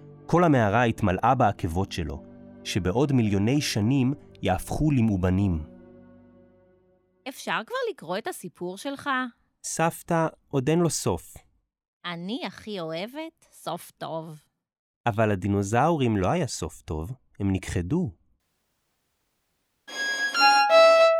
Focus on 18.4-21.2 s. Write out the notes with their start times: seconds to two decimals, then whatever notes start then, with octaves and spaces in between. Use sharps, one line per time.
19.91 G#6
20.37 G#5 F6
20.71 E5